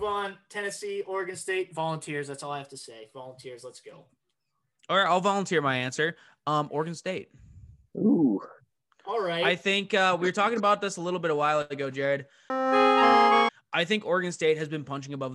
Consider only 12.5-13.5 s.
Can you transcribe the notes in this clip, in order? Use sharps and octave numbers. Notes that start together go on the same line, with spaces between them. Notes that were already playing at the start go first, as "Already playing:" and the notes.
Already playing: C4
G#4 G#5
A#5
A#3 C6
A#3 C#6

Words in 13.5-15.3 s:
I think Oregon State has been punching above